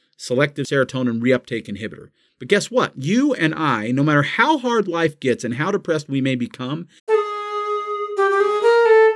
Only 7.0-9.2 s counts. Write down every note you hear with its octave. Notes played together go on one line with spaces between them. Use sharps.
A4
G#4
G4
G4
G#4
A#4
A4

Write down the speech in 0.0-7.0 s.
selective serotonin reuptake inhibitor. But guess what? You and I, no matter how hard life gets and how depressed we may become,